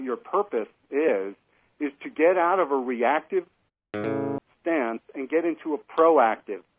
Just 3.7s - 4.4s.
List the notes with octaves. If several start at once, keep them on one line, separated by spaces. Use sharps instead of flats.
G#2
A2 C#3